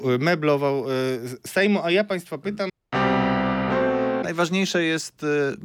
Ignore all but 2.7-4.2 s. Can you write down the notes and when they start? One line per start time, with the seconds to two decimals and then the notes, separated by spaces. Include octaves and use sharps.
2.92 C2 B2 G3 C4 G4
3.68 B2 A3 C4 F#4 C5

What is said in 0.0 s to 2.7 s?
meblował y, Sejmu, a ja państwa pytam...